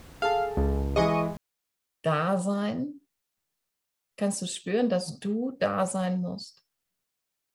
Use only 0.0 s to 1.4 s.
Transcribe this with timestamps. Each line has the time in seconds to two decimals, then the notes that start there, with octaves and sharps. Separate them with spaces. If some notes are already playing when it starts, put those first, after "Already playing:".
0.22 G#4 A4 F5 A5
0.57 C#2
0.96 E3 G#3 D#5 C#6 D#6